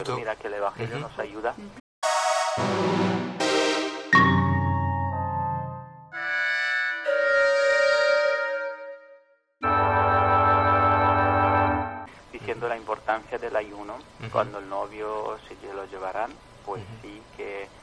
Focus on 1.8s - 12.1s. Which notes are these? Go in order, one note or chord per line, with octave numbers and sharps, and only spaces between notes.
D#5 E5 F#5 A#5 C#6 G#6
G#2 B2 E3 F#3 G3
D#4 G4 A#4 C5 E5 G5
F#2 C3 D#3 C#5 G#5 A#5 C#6 A#6
C5 D#5 A5
E4 D5 F#5
D#4 A#4 C#5 D5
E2 G2 A4 G5 E6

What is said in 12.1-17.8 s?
diciendo la importancia del ayuno. Ujú. Cuando el novio se lo llevarán, pues Ujú. sí que